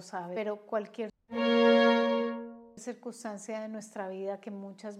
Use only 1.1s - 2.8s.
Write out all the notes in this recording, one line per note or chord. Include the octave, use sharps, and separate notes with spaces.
A#3 A#4 C#5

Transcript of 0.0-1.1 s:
sabe, pero cualquier